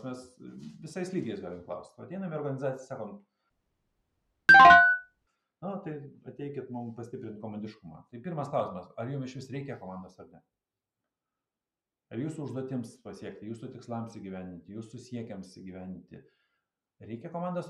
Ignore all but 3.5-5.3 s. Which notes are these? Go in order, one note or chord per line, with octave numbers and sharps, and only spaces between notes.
G6
G5
C6
F5
F#6